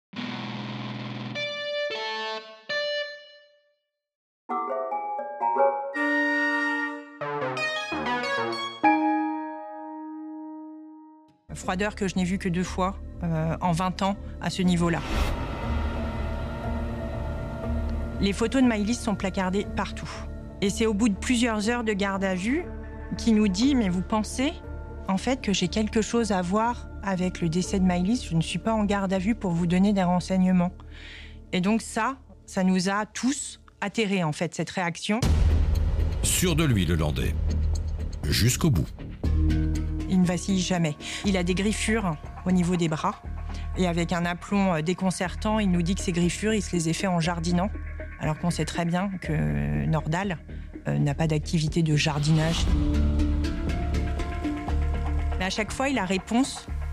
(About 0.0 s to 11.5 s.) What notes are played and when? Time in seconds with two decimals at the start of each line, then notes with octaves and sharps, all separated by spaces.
0.14 G#2 B2
1.36 D5
1.91 A4 E5
2.70 D5
4.49 E4 G4 A4 F#5 D6 E6
4.68 G#4 C5 E5
4.91 G#5
5.19 D5
5.40 F#4 F5 G#5 A#5
5.55 G4 G#4 A#4 B4 C#5 G#5
5.95 D4 A#4 A#5
7.21 D3
7.41 C3
7.57 D#5
7.76 G#5
7.92 D#2
8.06 B3
8.23 C#5
8.37 A#2
8.52 C#6
8.83 D#4 G#5 D7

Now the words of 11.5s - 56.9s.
Froideur que je n'ai vue que deux fois euh, en 20 ans à ce niveau-là. Les photos de Maïlis sont placardées partout. Et c'est au bout de plusieurs heures de garde à vue qui nous dit Mais vous pensez en fait que j'ai quelque chose à voir avec le décès de Maïlis Je ne suis pas en garde à vue pour vous donner des renseignements. Et donc, ça, ça nous a tous atterrés en fait, cette réaction. Sûr de lui, le Landais. Jusqu'au bout. Il ne vacille jamais. Il a des griffures au niveau des bras. Et avec un aplomb euh, déconcertant, il nous dit que ces griffures, il se les a fait en jardinant. Alors qu'on sait très bien que Nordal euh, n'a pas d'activité de jardinage. Mais à chaque fois, il a réponse